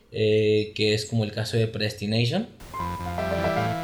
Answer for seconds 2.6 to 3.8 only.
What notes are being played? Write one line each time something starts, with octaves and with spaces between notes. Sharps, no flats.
C6
F2 B5
F2
F5
G3 E5
D5
E3
E5
A2 F5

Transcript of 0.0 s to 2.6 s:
eh, que es como el caso de Predestination.